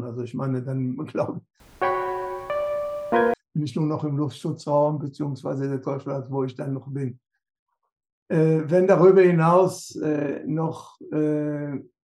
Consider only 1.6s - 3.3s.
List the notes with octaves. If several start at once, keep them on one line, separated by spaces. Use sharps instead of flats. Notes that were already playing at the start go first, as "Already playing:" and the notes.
F#4 C#5 G5 B5 C#6
D5
A#3 F4 A#4 B4 G6 G#6